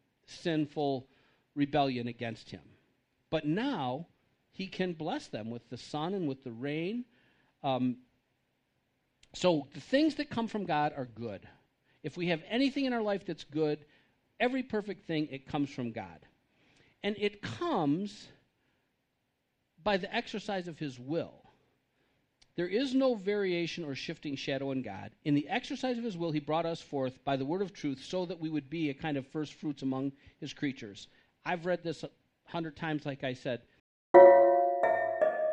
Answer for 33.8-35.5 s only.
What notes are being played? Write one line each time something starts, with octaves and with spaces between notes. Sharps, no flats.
F4 F#4 C#5 E5 F5
E5 F5
D#5